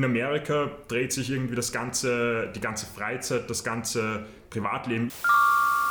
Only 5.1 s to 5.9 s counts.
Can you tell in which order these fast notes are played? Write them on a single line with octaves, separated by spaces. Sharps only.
F6 D6 C#6